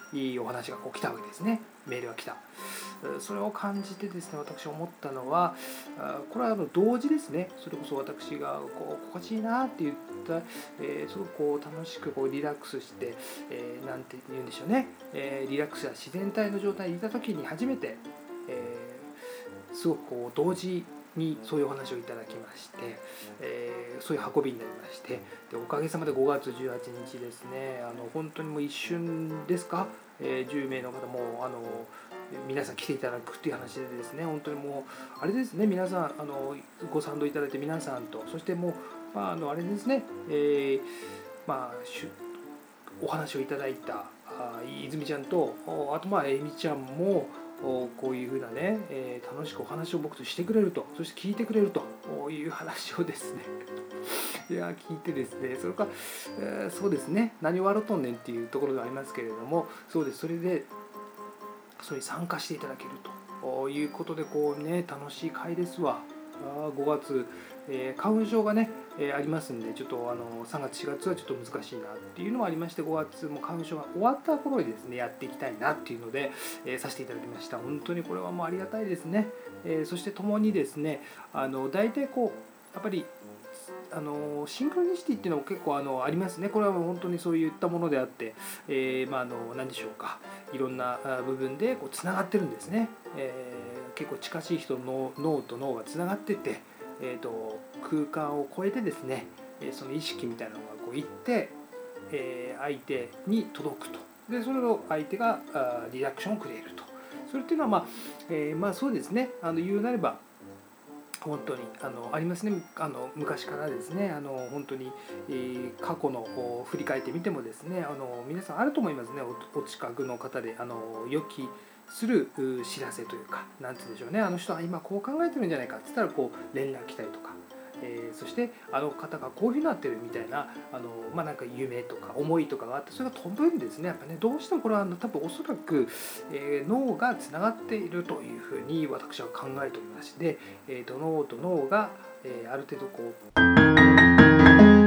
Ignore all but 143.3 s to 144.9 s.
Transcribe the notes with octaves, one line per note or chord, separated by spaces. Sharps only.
F2 G6
D#3 G#6
F2 A#6
F2 A#6
D#3 G#6
F2
G#6
G#3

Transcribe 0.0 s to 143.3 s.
いいお話がこう来たわけですね。メールが来た。それを感じてですね私思ったのはこれはあの同時ですね。それこそ私がこう心地いいなって言った、えー、すごくこう楽しくこうリラックスして、えー、て言うんでしょうね、えー、リラックスや自然体の状態にいた時に初めて、えー、すごくこう同時にそういうお話をいただきまして、えー、そういう運びになりましてでおかげさまで5月18日ですねあの本当にもう一瞬ですか、えー、10名の方もあの 皆さん来ていただくっていう話でですね本当にもうあれですね皆さんあのご賛同いただいて皆さんとそしてもう、まあ、あのあれですね、えー、まあお話をいただいたあ泉ちゃんとあとまあえみちゃんもこういうふうなね、えー、楽しくお話を僕としてくれるとそして聞いてくれるという話をですねいや聞いてですねそれから、えー、そうですね何笑っとんねんっていうところがありますけれどもそうです。それでそれに参加していただけると。いうことでこうね楽しい回ですわ。あ5月、えー、花粉症がね、えー、ありますんでちょっとあの3月4月はちょっと難しいなっていうのもありまして5月も花粉症が終わった頃にですねやっていきたいなっていうので、えー、させていただきました。本当にこれはもうありがたいですね、えそして共にですねあの大体こうやっぱりあのシンクロニシティっていうのも結構あのありますね。これはもう本当にそういったものであって、えー、まあ、あの何でしょうか。いろんな部分でつながってるんですね、えー、結構近しい人の脳と脳がつながってて、えーと、空間を超えてですねその意識みたいなのがこう行って、えー、相手に届くと。でそれを相手がリアクションをくれると。それっていうのはまあ、えー、まあそうですね。あの言うなれば本当にあのありますね。あの昔からですね。あの本当に、えー、過去の振り返ってみてもですね。あの皆さんあると思いますね。お近くの方であの予期する知らせというか何て言うんでしょうね。あの人は今こう考えてるんじゃないかって言ったらこう連絡来たりとか、えー、そしてあの方がこういうふうになってるみたいなあの、まあ、なんか夢とか思いとかがあってそれが飛ぶんですね。やっぱねどうしてもこれはあの多分おそらく、えー、脳がつながっているというふうに私は考えておりまして、えーと、脳と脳が、えー、ある程度こう